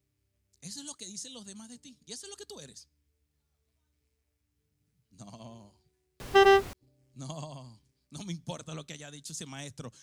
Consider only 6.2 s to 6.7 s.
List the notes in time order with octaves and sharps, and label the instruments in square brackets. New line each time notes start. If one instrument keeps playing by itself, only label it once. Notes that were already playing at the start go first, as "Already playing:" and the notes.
[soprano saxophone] G4
G4